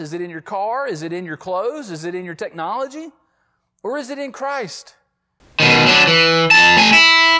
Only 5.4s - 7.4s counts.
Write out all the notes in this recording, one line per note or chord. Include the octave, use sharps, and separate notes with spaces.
B2 D#3
F#3 D4
E3
F2 A5
A3 G#5
E4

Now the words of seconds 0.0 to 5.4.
Is it in your car? Is it in your clothes? Is it in your technology? Or is it in Christ?